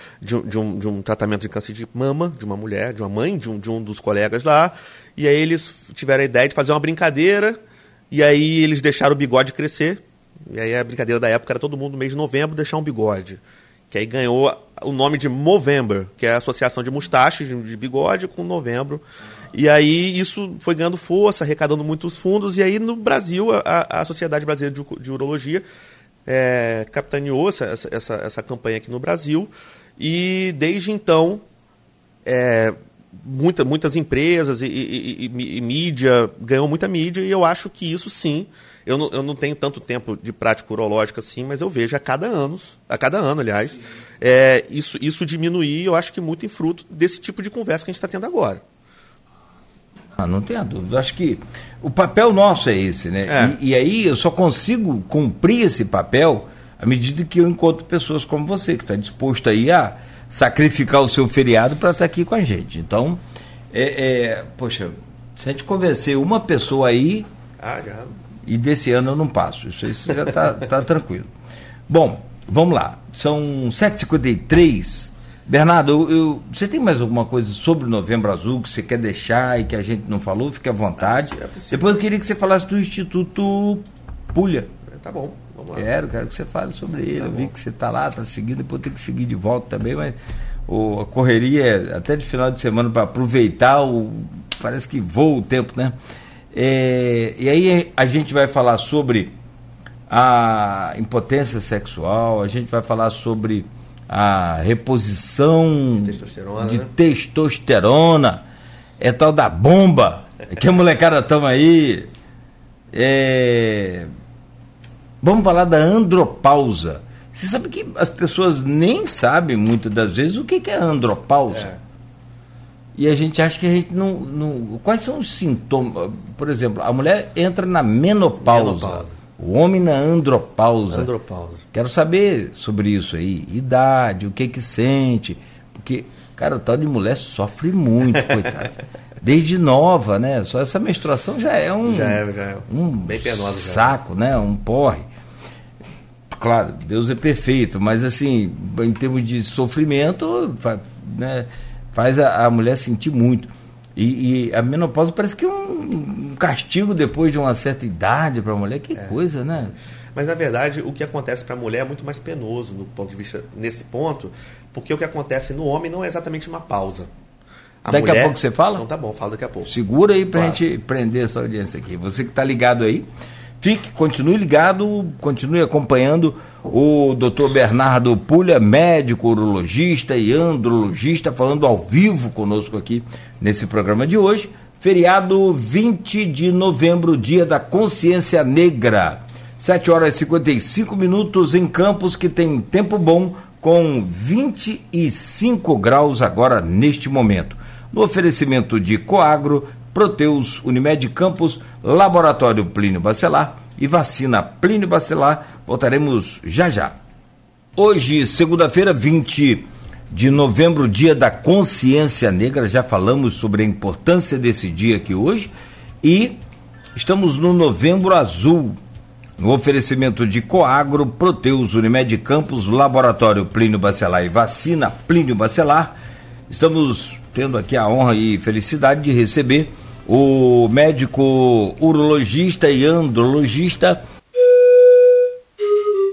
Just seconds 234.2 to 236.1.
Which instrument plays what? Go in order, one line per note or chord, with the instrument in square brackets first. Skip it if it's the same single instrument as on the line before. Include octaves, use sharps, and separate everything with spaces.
[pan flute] B4
G#4
G#4
G4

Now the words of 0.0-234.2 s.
de, de, um, de um tratamento de câncer de mama, de uma mulher, de uma mãe, de um, de um dos colegas lá. E aí eles tiveram a ideia de fazer uma brincadeira. E aí eles deixaram o bigode crescer. E aí a brincadeira da época era todo mundo no mês de novembro deixar um bigode. Que aí ganhou o nome de Movember, que é a associação de mustaches, de bigode, com novembro. E aí isso foi ganhando força, arrecadando muitos fundos. E aí no Brasil, a, a Sociedade Brasileira de, de Urologia é, capitaneou essa, essa, essa campanha aqui no Brasil. E desde então, é, muita, muitas empresas e, e, e, e, mídia ganhou muita mídia. E eu acho que isso sim eu não, eu não tenho tanto tempo de prática urológica assim, mas eu vejo a cada ano, a cada ano, aliás, é, isso, isso diminuir, eu acho que muito em fruto desse tipo de conversa que a gente está tendo agora. Ah, não tenha dúvida. Acho que o papel nosso é esse, né? É. E, e, aí eu só consigo cumprir esse papel à medida que eu encontro pessoas como você, que está disposto aí a sacrificar o seu feriado para estar tá aqui com a gente. Então, é, é, poxa, se a gente convencer uma pessoa aí, ah, já e desse ano eu não passo. Isso, isso já está tá tranquilo. Bom, vamos lá. São 7h53. Bernardo, eu, eu, você tem mais alguma coisa sobre o Novembro Azul que você quer deixar e que a gente não falou? Fique à vontade. É Depois eu queria que você falasse do Instituto Pulha. Tá bom, vamos lá. Quero, quero que você fale sobre ele. Tá eu bom. vi que você está lá, está seguindo, depois tem que seguir de volta também, mas o, a correria, até de final de semana, para aproveitar, o, parece que voa o tempo, né? É, e aí a gente vai falar sobre a impotência sexual, a gente vai falar sobre a reposição testosterona, de né? testosterona, é tal da bomba, que a molecada toma aí. É... Vamos falar da andropausa. Você sabe que as pessoas nem sabem muitas das vezes o que é andropausa. É. E a gente acha que a gente não, não. Quais são os sintomas? Por exemplo, a mulher entra na menopausa. Menopausa. O homem na andropausa. Andropausa. Quero saber sobre isso aí. Idade, o que que sente. Porque, cara, o tal de mulher sofre muito, coitada. Desde nova, né? Só essa menstruação já é um. Já é, já é. Um Bem penosa já. saco, né? Um porre. Claro, Deus é perfeito, mas assim, em termos de sofrimento, né, faz a, a mulher sentir muito. E, e a menopausa parece que é um, um castigo depois de uma certa idade para a mulher. Que coisa, né? Mas na verdade, o que acontece para a mulher é muito mais penoso no ponto de vista nesse ponto, porque o que acontece no homem não é exatamente uma pausa. Daqui a pouco você fala? Então tá bom, fala daqui a pouco. Segura aí pra Claro. gente prender essa audiência aqui. Você que está ligado aí, fique, continue ligado, continue acompanhando o Dr. Bernardo Pulha, médico, urologista e andrologista, falando ao vivo conosco aqui nesse programa de hoje. Feriado 20 de novembro, dia da consciência negra. 7 horas e 55 minutos em Campos, que tem tempo bom, com 25 graus agora neste momento. No oferecimento de Coagro, Proteus, Unimed Campos, Laboratório Plínio Bacelar e Vacina Plínio Bacelar. Voltaremos já já. Hoje, segunda-feira, 20 de novembro, dia da consciência negra, já falamos sobre a importância desse dia aqui hoje e estamos no novembro azul. No oferecimento de Coagro, Proteus, Unimed Campos, Laboratório Plínio Bacelar e Vacina Plínio Bacelar, estamos tendo aqui a honra e felicidade de receber o médico urologista e andrologista